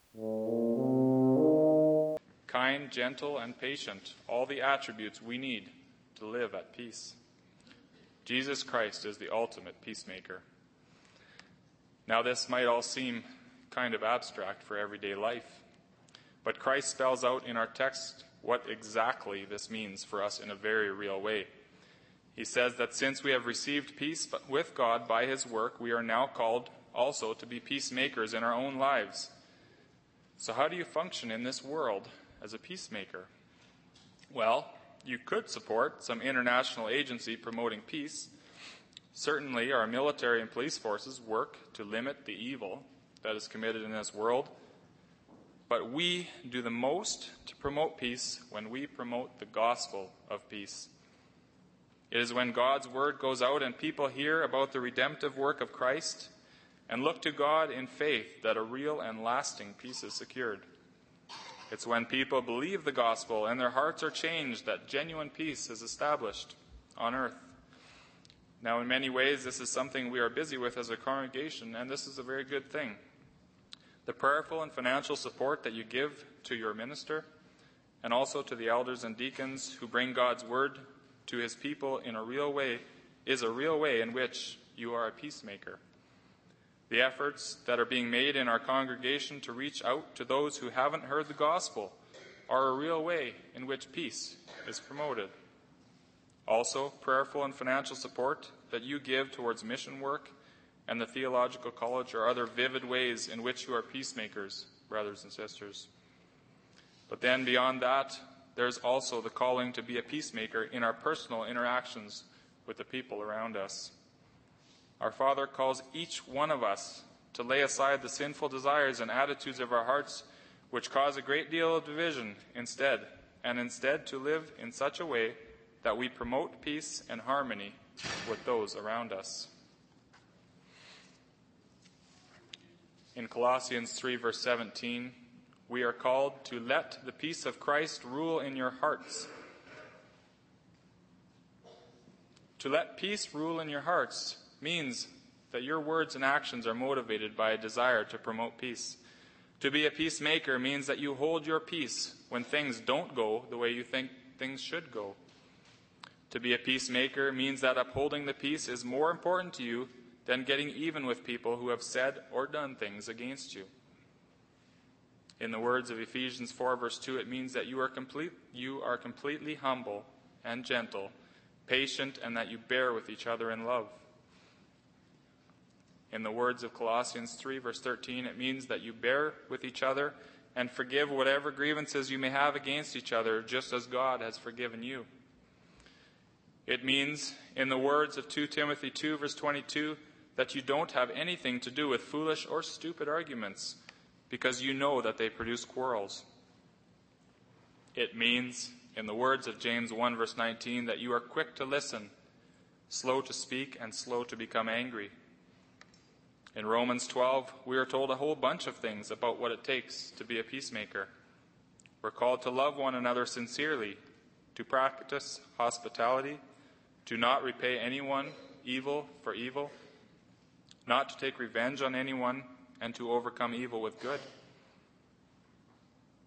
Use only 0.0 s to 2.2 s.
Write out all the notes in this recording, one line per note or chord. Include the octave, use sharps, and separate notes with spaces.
A2
A#2
C3
D#3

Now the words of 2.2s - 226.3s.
kind, gentle, and patient, all the attributes we need to live at peace. Jesus Christ is the ultimate peacemaker. Now, this might all seem kind of abstract for everyday life, but Christ spells out in our text what exactly this means for us in a very real way. He says that since we have received peace with God by his work, we are now called also to be peacemakers in our own lives. So, how do you function in this world as a peacemaker? Well, you could support some international agency promoting peace. Certainly, our military and police forces work to limit the evil that is committed in this world. But we do the most to promote peace when we promote the gospel of peace. It is when God's word goes out and people hear about the redemptive work of Christ and look to God in faith that a real and lasting peace is secured. It's when people believe the gospel and their hearts are changed that genuine peace is established on earth. Now, in many ways, this is something we are busy with as a congregation, and this is a very good thing. The prayerful and financial support that you give to your minister, and also to the elders and deacons who bring God's word to his people in a real way, is a real way in which you are a peacemaker. The efforts that are being made in our congregation to reach out to those who haven't heard the gospel are a real way in which peace is promoted. Also, prayerful and financial support that you give towards mission work and the theological college are other vivid ways in which you are peacemakers, brothers and sisters. But then beyond that, there's also the calling to be a peacemaker in our personal interactions with the people around us. Our Father calls each one of us to lay aside the sinful desires and attitudes of our hearts, which cause a great deal of division, instead, and instead to live in such a way that we promote peace and harmony with those around us. In Colossians 3, verse 17, we are called to let the peace of Christ rule in your hearts. To let peace rule in your hearts means that your words and actions are motivated by a desire to promote peace. To be a peacemaker means that you hold your peace when things don't go the way you think things should go. To be a peacemaker means that upholding the peace is more important to you than getting even with people who have said or done things against you. In the words of Ephesians 4 verse 2, it means that you are complete, you are completely humble and gentle, patient, and that you bear with each other in love. In the words of Colossians 3 verse 13, it means that you bear with each other and forgive whatever grievances you may have against each other, just as God has forgiven you. It means, in the words of 2 Timothy 2 verse 22, that you don't have anything to do with foolish or stupid arguments, because you know that they produce quarrels. It means, in the words of James 1 verse 19, that you are quick to listen, slow to speak, and slow to become angry. In Romans 12, we are told a whole bunch of things about what it takes to be a peacemaker. We're called to love one another sincerely, to practice hospitality, to not repay anyone evil for evil, not to take revenge on anyone, and to overcome evil with good.